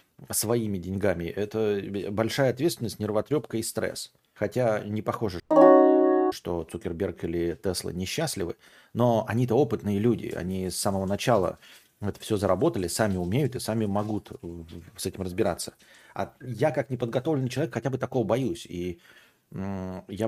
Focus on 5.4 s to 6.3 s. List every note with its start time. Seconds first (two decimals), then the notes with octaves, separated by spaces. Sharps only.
5.51 D#4
5.56 C#4
5.61 F#4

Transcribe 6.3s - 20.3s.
что Цукерберг или Тесла несчастливы, но они-то опытные люди, они с самого начала это все заработали, сами умеют и сами могут с этим разбираться. А я как неподготовленный человек хотя бы такого боюсь. И я